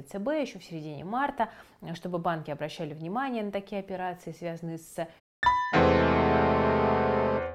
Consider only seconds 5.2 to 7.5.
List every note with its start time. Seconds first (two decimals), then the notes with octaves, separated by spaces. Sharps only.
5.43 B5 A6
5.73 E2 C3 E3 G#3 A3 C4